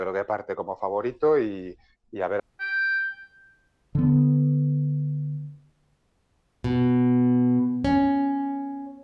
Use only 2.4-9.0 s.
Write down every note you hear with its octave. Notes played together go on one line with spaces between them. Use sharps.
G5
D3 B3
B2
C#4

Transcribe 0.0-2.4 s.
creo que parte como favorito, y, a ver